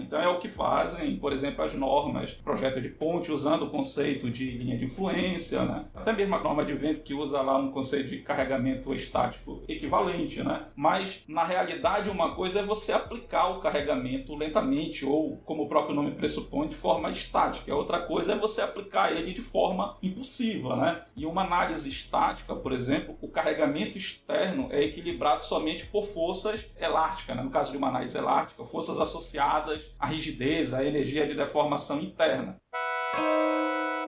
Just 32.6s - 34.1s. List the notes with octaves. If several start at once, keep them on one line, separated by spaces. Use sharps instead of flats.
B4 E5 F#5
D#4 C5 C#5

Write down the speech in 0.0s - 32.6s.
Então é o que fazem, por exemplo, as normas, projeto de ponte usando o conceito de linha de influência, né? Até mesmo a norma de vento que usa lá um conceito de carregamento estático equivalente, né? Mas na realidade uma coisa é você aplicar o carregamento lentamente ou, como o próprio nome pressupõe, de forma estática. Outra coisa é você aplicar ele de forma impulsiva, né? E uma análise estática, por exemplo, o carregamento externo é equilibrado somente por forças elásticas, né? No caso de uma análise elástica, forças associadas à rigidez, à energia de deformação interna.